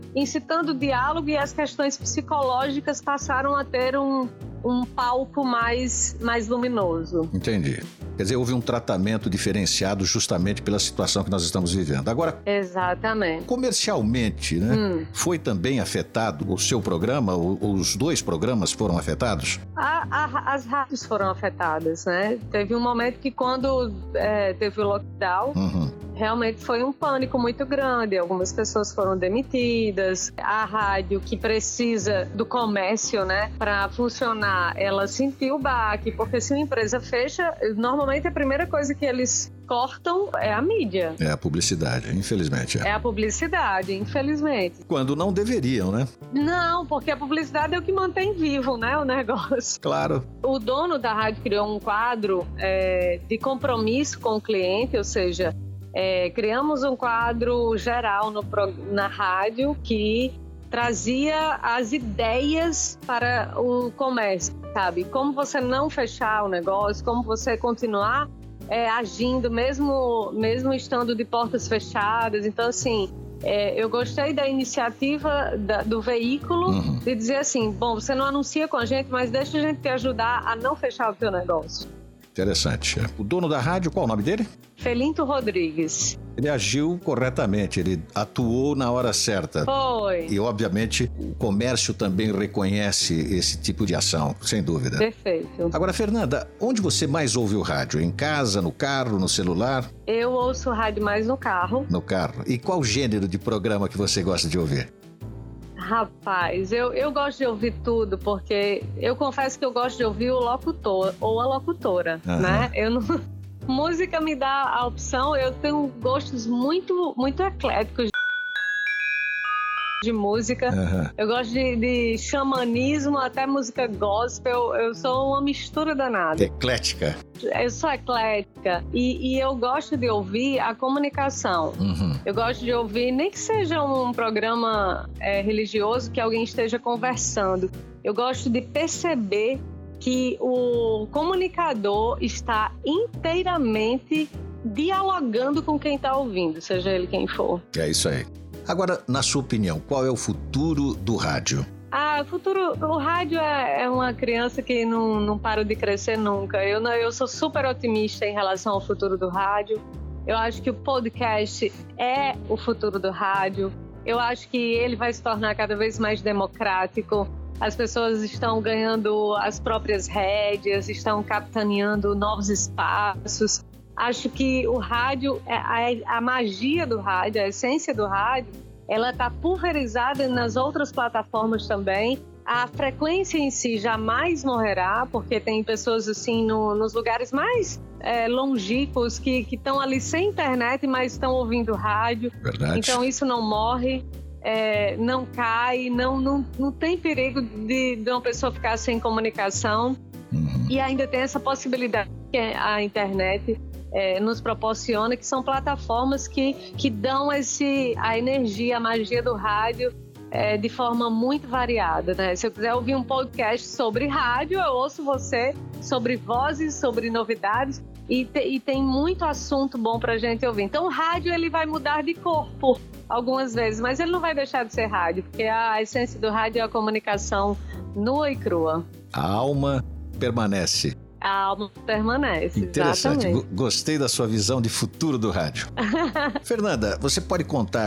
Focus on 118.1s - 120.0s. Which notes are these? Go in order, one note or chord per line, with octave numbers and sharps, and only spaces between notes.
F#6
F#6
G#6
D7
D#7
D#6
E6